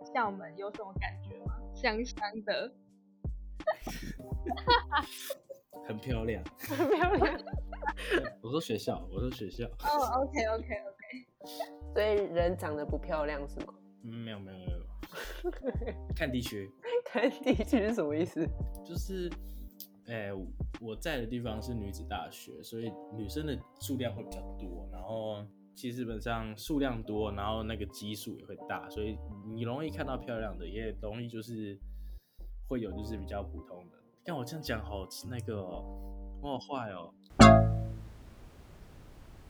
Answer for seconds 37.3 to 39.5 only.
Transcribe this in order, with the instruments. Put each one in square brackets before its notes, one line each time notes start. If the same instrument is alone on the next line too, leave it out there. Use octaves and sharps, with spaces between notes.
[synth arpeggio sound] A1 A2 A3 C#5 F5 D#6